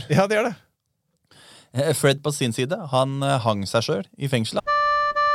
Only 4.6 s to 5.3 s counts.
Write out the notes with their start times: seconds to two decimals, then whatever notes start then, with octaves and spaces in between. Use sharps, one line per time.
4.67 D5
5.15 D5